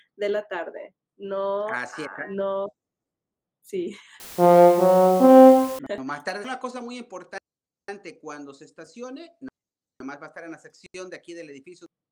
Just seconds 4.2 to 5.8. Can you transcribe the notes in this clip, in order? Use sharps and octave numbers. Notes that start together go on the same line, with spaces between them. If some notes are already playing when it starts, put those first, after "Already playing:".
F3
F#3
C4